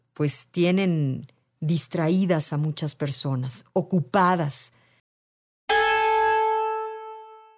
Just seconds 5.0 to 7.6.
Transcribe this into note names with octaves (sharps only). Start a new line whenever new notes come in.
A4 G#5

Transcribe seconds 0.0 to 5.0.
pues tienen distraídas a muchas personas, ocupadas